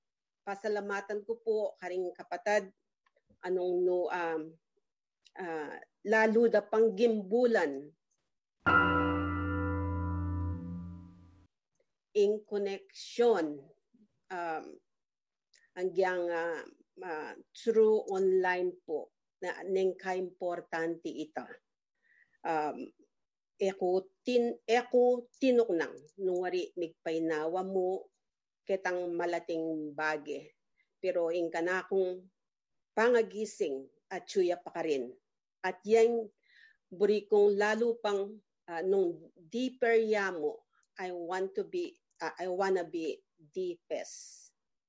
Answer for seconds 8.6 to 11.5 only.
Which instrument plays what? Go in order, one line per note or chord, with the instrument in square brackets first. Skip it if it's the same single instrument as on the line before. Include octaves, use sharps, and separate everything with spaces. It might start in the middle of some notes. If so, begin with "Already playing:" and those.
[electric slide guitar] F2 D4 B4 [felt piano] E6 F6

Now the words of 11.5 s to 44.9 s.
in connection um, ang yang uh, uh, true online po na neng ka-importante ita. Um, eko tin eko tinok nang nung wari migpainawa mo ketang malating bage. Pero in kana kung pangagising at suya pa ka rin. At yan buri kong lalo pang uh, nung deeper yamo I want to be uh, I wanna be deepest